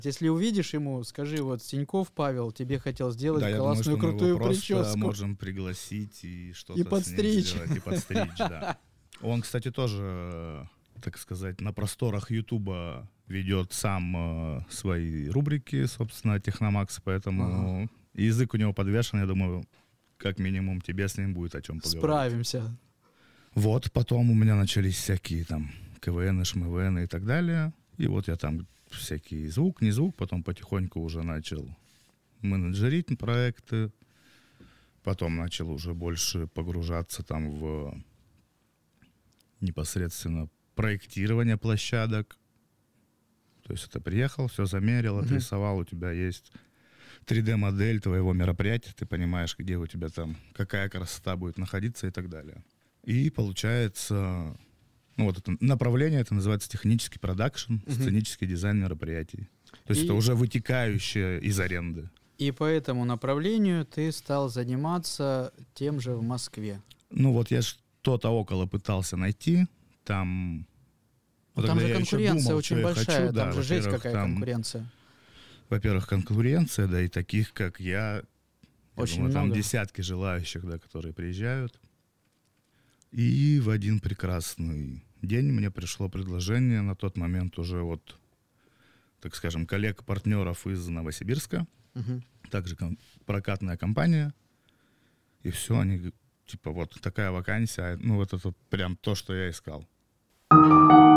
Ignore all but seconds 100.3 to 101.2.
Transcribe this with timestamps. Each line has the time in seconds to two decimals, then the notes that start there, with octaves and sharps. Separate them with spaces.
100.51 D#3 D#6
100.71 D6
100.90 D#3 F#5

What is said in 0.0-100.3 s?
Если увидишь ему, скажи, вот Синьков Павел тебе хотел сделать Да, я думаю, классную что мы крутую его прическу. можем пригласить и что-то И подстричь. сделать, и подстричь, да. Он, кстати, тоже, так сказать, на просторах Ютуба ведет сам э, свои рубрики, собственно, Техномакс, поэтому язык у него подвешен, я думаю, как минимум тебе с ним будет о чем поговорить. Справимся. Вот, потом у меня начались всякие там КВН, ШМВН и так далее. И вот я там всякий звук, не звук, потом потихоньку уже начал менеджерить проекты, потом начал уже больше погружаться там в непосредственно проектирование площадок. То есть это приехал, все замерил, Мгм. отрисовал, у тебя есть 3D-модель твоего мероприятия, ты понимаешь, где у тебя там, какая красота будет находиться и так далее. И получается, ну вот это направление, это называется технический продакшн, сценический дизайн мероприятий. То есть И- это уже вытекающее из аренды. И по этому направлению ты стал заниматься тем же в Москве. Ну вот я что-то около пытался найти, там... Вот там же я конкуренция думал, очень я большая, хочу, да, там же жесть какая там, конкуренция. Во-первых, конкуренция, да, и таких, как я, я Очень думаю, там много. десятки желающих, да, которые приезжают. И в один прекрасный день мне пришло предложение на тот момент уже вот, так скажем, коллег-партнеров из Новосибирска, Мгм. также прокатная компания, и все, они, типа, вот такая вакансия, ну, вот это прям то, что я искал.